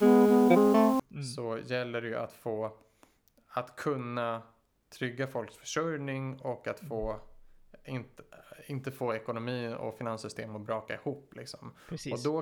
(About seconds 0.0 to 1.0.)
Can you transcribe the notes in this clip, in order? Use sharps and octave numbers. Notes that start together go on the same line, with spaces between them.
G#3 B3
B3
F3
G#3 C4
A3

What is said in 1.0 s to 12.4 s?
mm. så gäller det ju att få att kunna trygga folks försörjning och att få inte, inte få ekonomi och finanssystem att braka ihop. Liksom. Och då